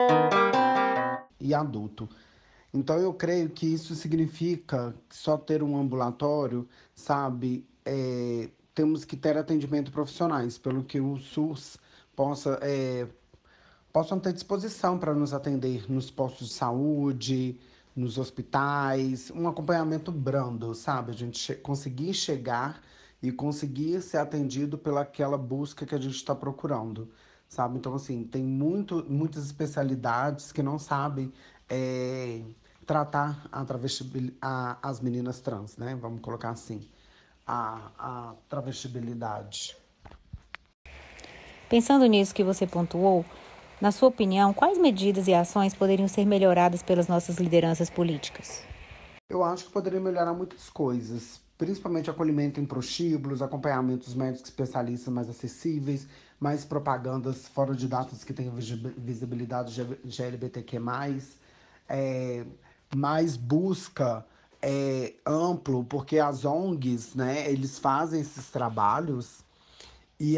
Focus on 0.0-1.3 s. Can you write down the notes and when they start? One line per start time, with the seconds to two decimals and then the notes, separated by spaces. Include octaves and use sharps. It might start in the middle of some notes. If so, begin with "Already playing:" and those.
Already playing: B3
0.09 D#3
0.31 G3 A#3
0.53 B2 C4
0.75 G3 A#3
0.96 B2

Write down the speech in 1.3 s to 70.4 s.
e adulto. Então eu creio que isso significa que só ter um ambulatório, sabe, é, temos que ter atendimento profissionais, pelo que o SUS possa é, possam ter disposição para nos atender nos postos de saúde, nos hospitais, um acompanhamento brando, sabe? A gente che conseguir chegar e conseguir ser atendido pelaquela busca que a gente está procurando, sabe? Então, assim, tem muito, muitas especialidades que não sabem é, tratar a a, as meninas trans, né? Vamos colocar assim, a, a travestibilidade. Pensando nisso que você pontuou, na sua opinião, quais medidas e ações poderiam ser melhoradas pelas nossas lideranças políticas? Eu acho que poderia melhorar muitas coisas, principalmente acolhimento em prostíbulos, acompanhamentos médicos especialistas mais acessíveis, mais propagandas fora de datas que tenham visibilidade de LGBTQ+, é, mais busca é, amplo, porque as ONGs, né, eles fazem esses trabalhos e